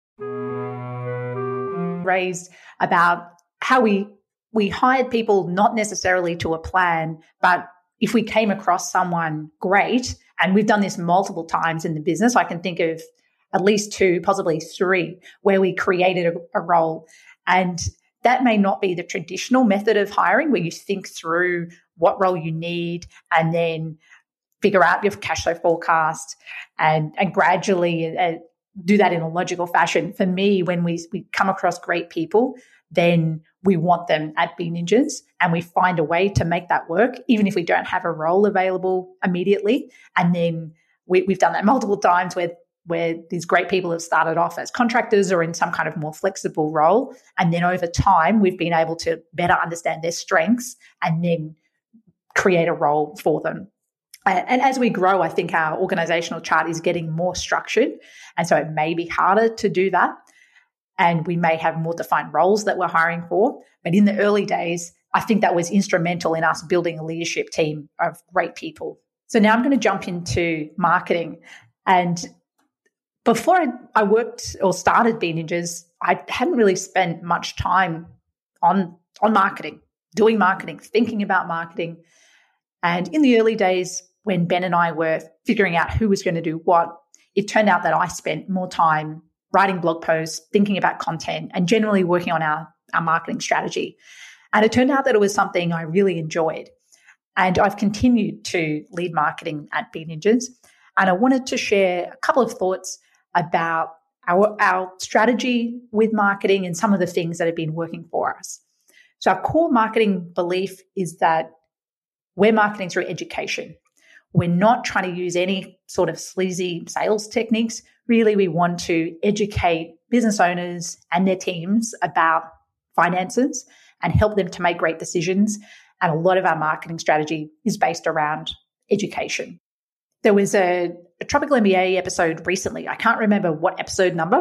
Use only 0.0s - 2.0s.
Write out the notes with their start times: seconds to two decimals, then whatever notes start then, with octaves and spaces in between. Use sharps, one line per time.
0.21 B2 G#4
1.05 B4
1.35 G4
1.70 F3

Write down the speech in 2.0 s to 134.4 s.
raised about how we we hired people not necessarily to a plan, but if we came across someone great, and we've done this multiple times in the business, I can think of at least two, possibly three, where we created a, a role. And that may not be the traditional method of hiring where you think through what role you need and then figure out your cash flow forecast and, and gradually uh, do that in a logical fashion. For me, when we, we come across great people, then we want them at Bean Ninjas and we find a way to make that work, even if we don't have a role available immediately. And then we, we've done that multiple times where where these great people have started off as contractors or in some kind of more flexible role. And then over time, we've been able to better understand their strengths and then create a role for them. And as we grow, I think our organizational chart is getting more structured. And so it may be harder to do that. And we may have more defined roles that we're hiring for. But in the early days, I think that was instrumental in us building a leadership team of great people. So now I'm going to jump into marketing. And before I, I worked or started Bean Ninjas, I hadn't really spent much time on on marketing, doing marketing, thinking about marketing. And in the early days, when Ben and I were figuring out who was going to do what, it turned out that I spent more time writing blog posts, thinking about content, and generally working on our, our marketing strategy. And it turned out that it was something I really enjoyed. And I've continued to lead marketing at Bean Ninjas. And I wanted to share a couple of thoughts about our, our strategy with marketing and some of the things that have been working for us. So, our core marketing belief is that we're marketing through education. We're not trying to use any sort of sleazy sales techniques. Really, we want to educate business owners and their teams about finances and help them to make great decisions. And a lot of our marketing strategy is based around education. There was a, a Tropical MBA episode recently. I can't remember what episode number,